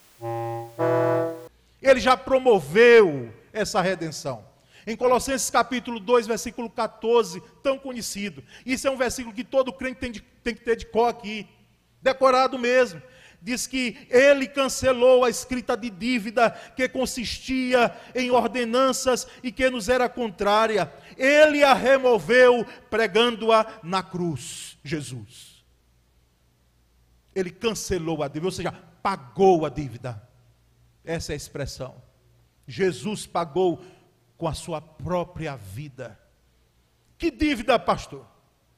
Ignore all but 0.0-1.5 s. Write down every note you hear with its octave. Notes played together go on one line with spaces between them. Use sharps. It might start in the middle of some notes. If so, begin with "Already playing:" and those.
A#2
B2 E3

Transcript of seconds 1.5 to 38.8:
Ele já promoveu essa redenção. Em Colossenses capítulo 2, versículo 14, tão conhecido. Isso é um versículo que todo crente tem, de, tem que ter de cor aqui, decorado mesmo. Diz que ele cancelou a escrita de dívida que consistia em ordenanças e que nos era contrária. Ele a removeu pregando-a na cruz, Jesus. Ele cancelou a dívida, ou seja, pagou a dívida. Essa é a expressão. Jesus pagou com a sua própria vida. Que dívida, pastor?